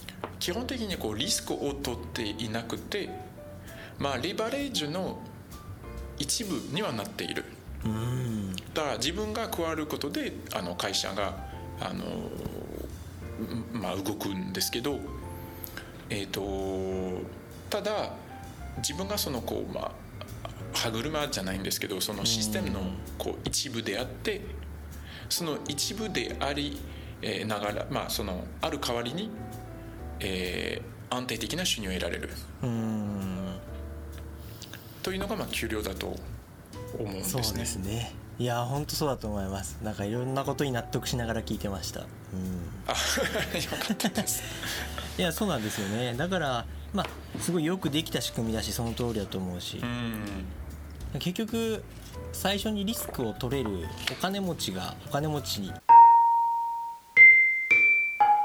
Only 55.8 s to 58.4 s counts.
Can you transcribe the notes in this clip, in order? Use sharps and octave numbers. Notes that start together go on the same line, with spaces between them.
A#5
C7
D7
G#5